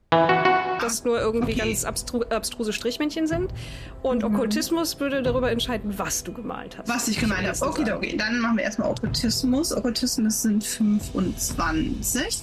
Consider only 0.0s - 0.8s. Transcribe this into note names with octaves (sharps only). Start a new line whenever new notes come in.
E3
F#4
F#4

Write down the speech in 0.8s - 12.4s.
das nur irgendwie Okay. ganz abstru abstruse Strichmännchen sind. Und Mhm. Okkultismus würde darüber entscheiden, was du gemalt hast. Was ich gemeint Erst habe. Okay, okay, dann machen wir erstmal Okkultismus. Okkultismus sind 25.